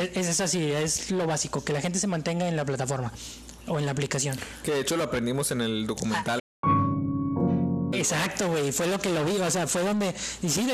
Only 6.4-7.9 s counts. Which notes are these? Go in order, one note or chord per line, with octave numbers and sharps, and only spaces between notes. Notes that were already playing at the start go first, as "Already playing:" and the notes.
G#1 F#2 C#3 C#6
F#2 C#3 F3 A#3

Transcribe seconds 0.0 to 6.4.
es, es así, es lo básico, que la gente se mantenga en la plataforma o en la aplicación. Que de hecho lo aprendimos en el documental.